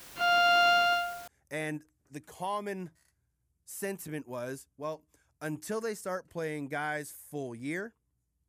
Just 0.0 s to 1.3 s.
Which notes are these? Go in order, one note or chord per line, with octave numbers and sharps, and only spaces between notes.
F5